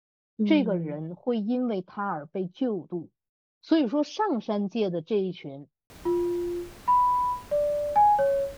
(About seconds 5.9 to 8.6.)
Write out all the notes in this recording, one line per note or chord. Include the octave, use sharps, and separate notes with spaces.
F4
B5
D5
G#5
C#5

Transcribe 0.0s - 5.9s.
这个人会因为他而被救度，所以说上山界的这一群。